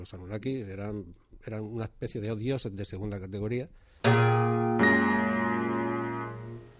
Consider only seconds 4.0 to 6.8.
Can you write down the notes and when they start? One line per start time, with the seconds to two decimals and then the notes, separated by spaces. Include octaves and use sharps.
4.04 A#2 G#4 G5
4.79 F#2 G#3 A#6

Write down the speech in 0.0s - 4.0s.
Los Anunnaki eran eran una especie de dioses de segunda categoría,